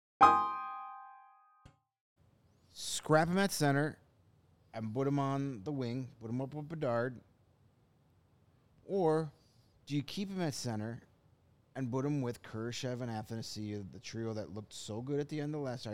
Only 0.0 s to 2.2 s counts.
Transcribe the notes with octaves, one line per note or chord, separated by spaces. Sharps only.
G5 G#5 C6 D#6